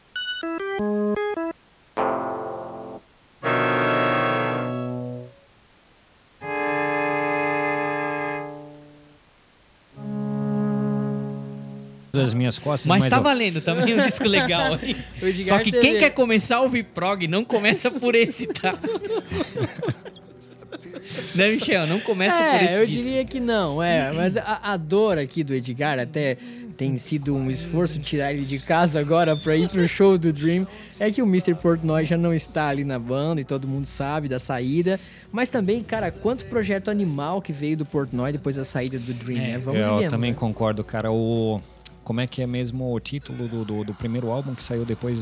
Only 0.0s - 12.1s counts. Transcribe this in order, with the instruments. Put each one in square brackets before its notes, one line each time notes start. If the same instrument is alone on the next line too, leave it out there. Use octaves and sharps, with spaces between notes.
[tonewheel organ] F#6
E4
G4
G#3
G#4
E4
[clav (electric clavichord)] F2 A2 C3
[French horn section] B2 [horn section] D3 D#3 F3 [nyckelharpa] C#5 E5
[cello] D3 G#4
[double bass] C#3 G#3